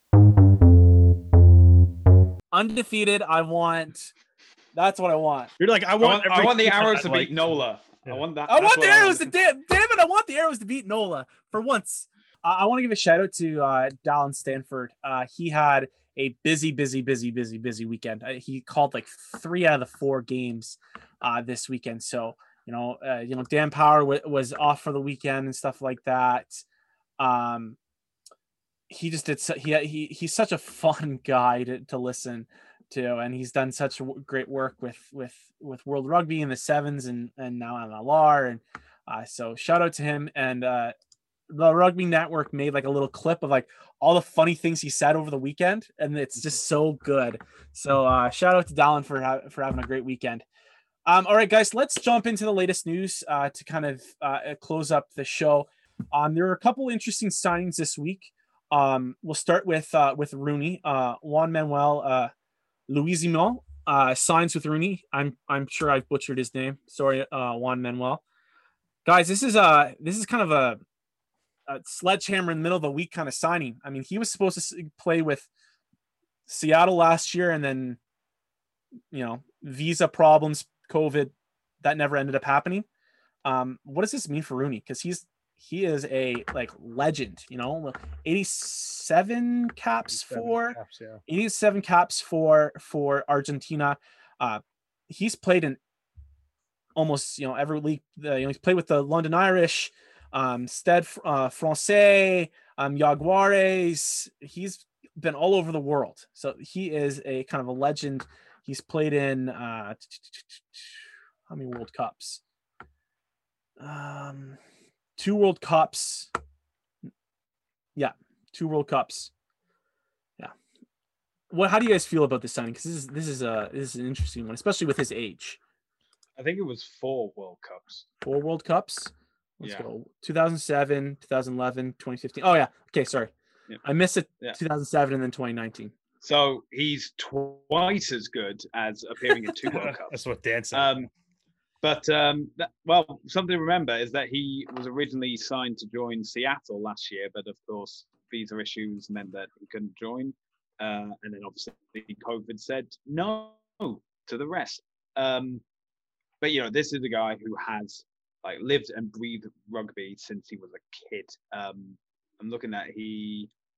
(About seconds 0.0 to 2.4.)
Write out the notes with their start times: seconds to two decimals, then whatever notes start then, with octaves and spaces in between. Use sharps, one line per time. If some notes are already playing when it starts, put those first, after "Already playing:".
0.13 G#2
0.37 G2
0.61 F2
1.33 F2
2.06 F#2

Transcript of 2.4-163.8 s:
undefeated. I want. That's what I want. You're like I I want. want, I want the arrows to I beat like Nola. Yeah. I want that. I want the what arrows to damn, damn it! I want the arrows to beat Nola for once. I, I want to give a shout out to uh, Dallen Stanford. Uh, he had a busy, busy, busy, busy, busy weekend. Uh, he called like three out of the four games uh, this weekend. So you know, uh, you know, Dan Power w- was off for the weekend and stuff like that. Um, he just did. So, he he he's such a fun guy to, to listen to, and he's done such w- great work with with with World Rugby in the sevens and and now MLR, and uh, so shout out to him. And uh, the Rugby Network made like a little clip of like all the funny things he said over the weekend, and it's just so good. So uh, shout out to Dallen for ha- for having a great weekend. Um, all right, guys, let's jump into the latest news uh, to kind of uh, close up the show. Um, there are a couple interesting signings this week. Um, we'll start with uh, with RUNY. Uh, Juan Manuel uh, Luisimo uh, signs with RUNY. I'm I'm sure I've butchered his name. Sorry, uh, Juan Manuel. Guys, this is a this is kind of a, a sledgehammer in the middle of the week kind of signing. I mean, he was supposed to play with Seattle last year, and then you know visa problems, COVID, that never ended up happening. Um, what does this mean for RUNY? Because he's he is a like legend, you know, 87 caps for Caps, yeah. 87 caps for for Argentina. Uh, he's played in almost you know every league. Uh, you know, he's played with the London Irish, um, Stade uh, Francais, um, Jaguares. He's been all over the world, so he is a kind of a legend. He's played in uh, how many World Cups? Um, two World Cups. Yeah, two World Cups. Yeah. What? How do you guys feel about this signing? Because this is this is a this is an interesting one, especially with his age. I think it was four World Cups. Four World Cups. Let's Yeah. go. 2007, 2011, 2015. Oh yeah. Okay, sorry. Yeah. I missed it. Yeah. 2007 and then 2019. So he's twice as good as appearing in two World Cups. That's what Dan said. Um, but um, that, well, something to remember is that he was originally signed to join Seattle last year, but of course, visa issues meant that he couldn't join. Uh, and then obviously, COVID said no to the rest. Um, but you know, this is a guy who has like lived and breathed rugby since he was a kid. Um, I'm looking at he